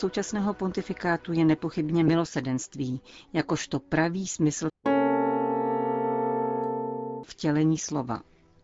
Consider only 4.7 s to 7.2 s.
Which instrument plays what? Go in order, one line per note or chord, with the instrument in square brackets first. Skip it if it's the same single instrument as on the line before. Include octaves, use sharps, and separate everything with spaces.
[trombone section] C3 A#3 A4 [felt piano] C#4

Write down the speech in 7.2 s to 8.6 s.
vtělení slova.